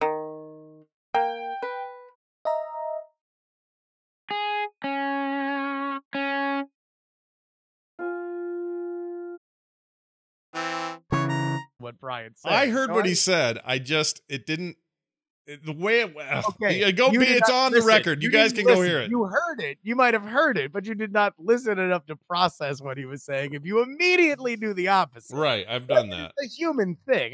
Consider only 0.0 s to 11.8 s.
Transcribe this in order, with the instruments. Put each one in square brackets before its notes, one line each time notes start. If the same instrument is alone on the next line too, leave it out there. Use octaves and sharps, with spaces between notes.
[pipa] D#3
[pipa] A#3 [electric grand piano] G5
[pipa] B4
[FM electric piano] D#5 E5 A#5
[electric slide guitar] G#4
C#4
C#4
[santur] F4 G#5
[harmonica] E3 C4
[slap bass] C#3 E3 [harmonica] C#5
[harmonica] A#5